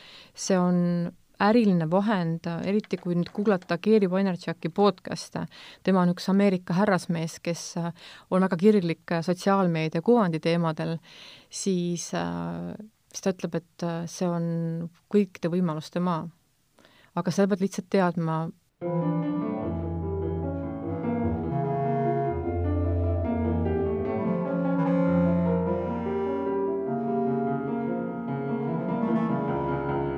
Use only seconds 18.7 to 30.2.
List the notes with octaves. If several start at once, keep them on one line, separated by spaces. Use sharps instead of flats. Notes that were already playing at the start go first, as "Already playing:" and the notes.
E3 F3
D4
F3 D4
G3
A3
A2
F2 E3
E3
G3
E3
C#4
A2
G2 E3
A#3
E2 E3
E3
C#3
A2 C#3
A#3
F4
F4
E2
F2 F4
D4
E4
E4
E2
F2 A#3
E3
E2 G4
F2
E2 A3
G2
A2 A3
G3
F3 A3
F3 C#4
C#4
E3
F3 C#4
F2
E4
A#4
F3 G3
A#3
G4
C#4
G4
E4
C#3 A#3
G3
C#3
C#3
A#3
F3
A#3
C#3
A3 A#3
D3
E3 E4
F3
G3 A#3
A3
E3
A3
C#3 G3
C#2
C#3
C#2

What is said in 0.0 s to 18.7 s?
see on äriline vahend, eriti kui nüüd kuulata Gary Vaynerchuki podcast'e, tema on üks Ameerika härrasmees, kes äh, on väga kirglik sotsiaalmeedia kuvandi teemadel, siis siis ta ütleb, et äh, see on kõikide võimaluste maa. aga sa pead lihtsalt teadma,